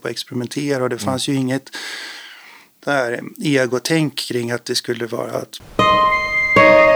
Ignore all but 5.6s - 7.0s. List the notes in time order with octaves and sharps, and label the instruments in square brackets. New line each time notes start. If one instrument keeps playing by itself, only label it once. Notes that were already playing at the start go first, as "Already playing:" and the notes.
[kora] D#5 [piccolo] C6
[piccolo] C7
[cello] D#4 D#5 [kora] C#5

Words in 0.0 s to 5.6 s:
och experimentera och det fanns ju inget där egotänk kring att det skulle vara att